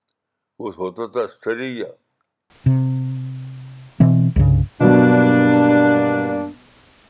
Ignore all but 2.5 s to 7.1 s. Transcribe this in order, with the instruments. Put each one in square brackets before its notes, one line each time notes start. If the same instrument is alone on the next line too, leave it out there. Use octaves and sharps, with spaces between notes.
[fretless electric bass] C3
B2 E3 C4
C2 G2 C#3
[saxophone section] G2 A#3 D4 [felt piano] B2 F#3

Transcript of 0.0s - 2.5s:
وہ ہوتا تھا سریا